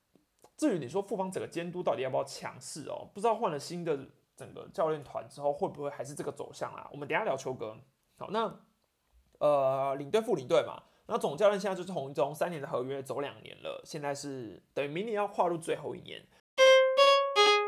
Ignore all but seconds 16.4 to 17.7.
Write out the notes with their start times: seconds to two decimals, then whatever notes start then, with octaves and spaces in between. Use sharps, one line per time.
16.58 C5
16.98 C#5
17.36 G#4